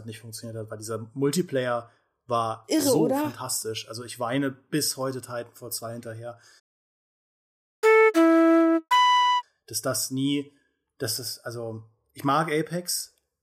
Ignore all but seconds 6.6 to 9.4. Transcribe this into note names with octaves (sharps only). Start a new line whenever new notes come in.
A4
E4
B5